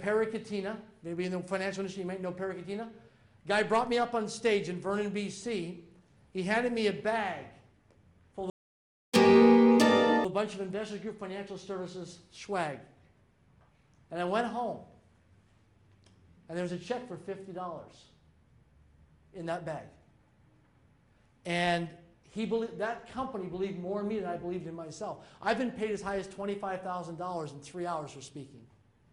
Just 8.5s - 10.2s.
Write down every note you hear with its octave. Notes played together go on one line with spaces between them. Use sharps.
G#3 A#3 G4 G#4 B4 C#5
A#3 D#4 A4 D5 A5